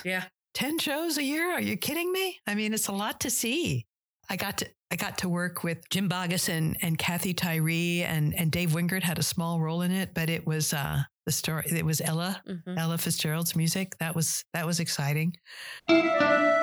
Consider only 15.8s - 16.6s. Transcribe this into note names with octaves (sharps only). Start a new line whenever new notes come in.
E4 F5
E5
D5
D4
E5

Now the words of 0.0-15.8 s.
Yeah, ten shows a year. Are you kidding me? I mean, it's a lot to see. I got to I got to work with Jim Boggus and, and Kathy Tyree and and Dave Wingert had a small role in it, but it was uh, the story. It was Ella mm-hmm. Ella Fitzgerald's music. That was that was exciting.